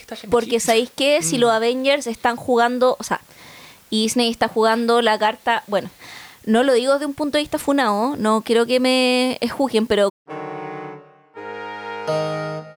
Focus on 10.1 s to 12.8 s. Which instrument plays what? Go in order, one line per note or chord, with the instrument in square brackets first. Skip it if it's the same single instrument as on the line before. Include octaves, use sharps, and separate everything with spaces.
[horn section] D3 D#3 F#3
G#2 G#4 A#4
[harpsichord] D#3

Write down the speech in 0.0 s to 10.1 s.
porque sabéis que si Mm. los Avengers están jugando, o sea, Disney está jugando la carta, bueno, no lo digo desde un punto de vista funado, no quiero que me juzguen, pero